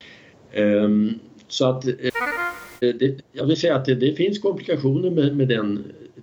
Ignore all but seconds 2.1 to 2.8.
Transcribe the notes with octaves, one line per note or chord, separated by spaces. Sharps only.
A#4
B3
D4
A#4
F4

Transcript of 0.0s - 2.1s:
Um, så att eh,